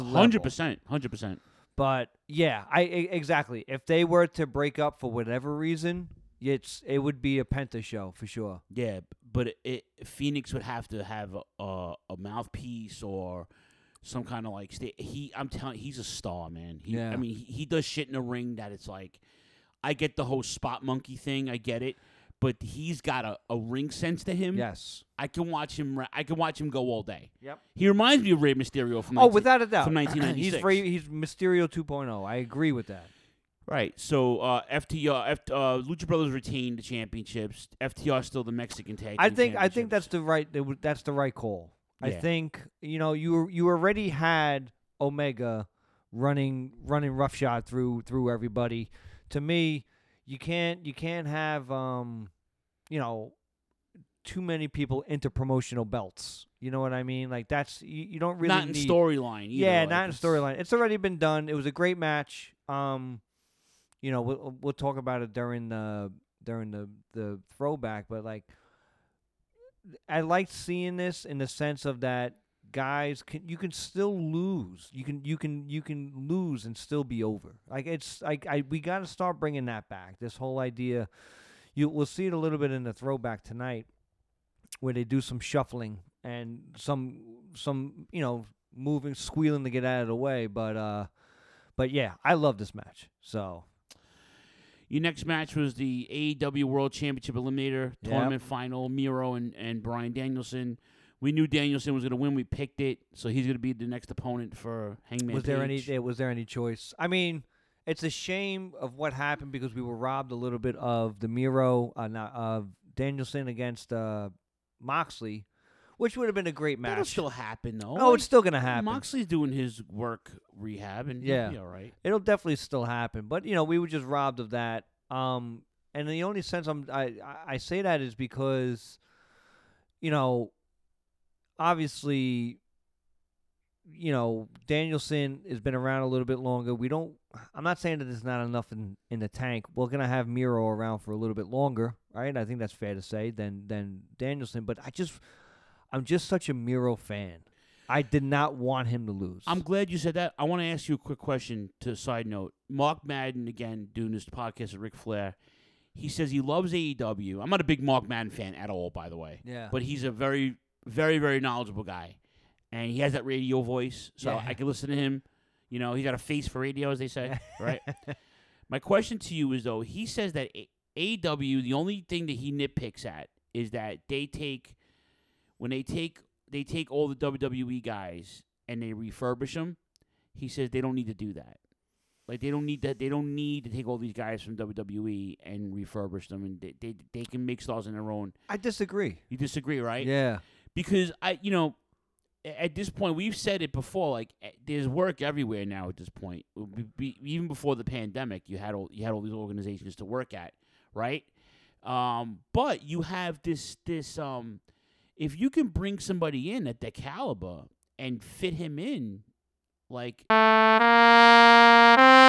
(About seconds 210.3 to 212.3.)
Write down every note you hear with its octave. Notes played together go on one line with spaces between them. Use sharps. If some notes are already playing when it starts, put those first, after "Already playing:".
Already playing: A3
A#3
C4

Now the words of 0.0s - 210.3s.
level. Hundred percent. Hundred percent. But yeah, I exactly. If they were to break up for whatever reason, it's it would be a Penta show for sure. Yeah, but it, Phoenix would have to have a, a, a mouthpiece or some kind of like sta- he. I'm telling, he's a star, man. He, Yeah. I mean, he, he does shit in the ring that it's like, I get the whole spot monkey thing. I get it, but he's got a, a ring sense to him. Yes. I can watch him. I can watch him go all day. Yep. He reminds me of Rey Mysterio from. Oh, 19 without a doubt. From 1996. he's free, he's Mysterio 2.0. I agree with that. Right. So uh, FTR, F, uh, Lucha Brothers retained the championships. FTR still the Mexican tag. I think I think that's the right that's the right call. I think you know you you already had Omega running running roughshod through through everybody. To me, you can't you can't have um you know too many people into promotional belts. You know what I mean? Like that's you, you don't really not in storyline. Yeah, like, not in storyline. It's already been done. It was a great match. Um, you know, we'll we'll talk about it during the during the the throwback, but like, I liked seeing this in the sense of that guys can you can still lose. You can you can you can lose and still be over. Like it's like I we got to start bringing that back. This whole idea. You we'll see it a little bit in the throwback tonight, where they do some shuffling and some some you know moving, squealing to get out of the way. But uh, but yeah, I love this match. So Your next match was the AEW World Championship Eliminator Yep. Tournament Final. Miro and, and Bryan Danielson. We knew Danielson was going to win. We picked it, so he's going to be the next opponent for Hangman. was there any Page. was there any choice? I mean, it's a shame of what happened because we were robbed a little bit of the Miro, uh, not, of Danielson against uh, Moxley, which would have been a great match. That'll still happen though. Oh, it's still gonna happen. Moxley's doing his work rehab, and yeah, he'll be all right. It'll definitely still happen, but you know, we were just robbed of that. Um, and the only sense I'm I I- I say that is because, you know, obviously, you know, Danielson has been around a little bit longer. We don't. I'm not saying that there's not enough in in the tank. We're gonna have Miro around for a little bit longer, right? I think that's fair to say than than Danielson. But I just, I'm just such a Miro fan. I did not want him to lose. I'm glad you said that. I want to ask you a quick question to side note. Mark Madden, again, doing this podcast with Ric Flair, he says he loves AEW. I'm not a big Mark Madden fan at all, by the way. Yeah. But he's a very, very, very knowledgeable guy. And he has that radio voice, so Yeah. I can listen to him. You know, he's got a face for radio, as they say, right? My question to you is, though, he says that AEW, the only thing that he nitpicks at is that they take, when they take they take all the WWE guys and they refurbish them. He says they don't need to do that. Like they don't need that. They don't need to take all these guys from WWE and refurbish them, and they they, they can make stars on their own. I disagree. You disagree, right? Yeah. Because I, you know, at this point, we've said it before. Like eh, there's work everywhere now. At this point, even before the pandemic, you had all you had all these organizations to work at, right? Um, but you have this this um, if you can bring somebody in at the caliber and fit him in, like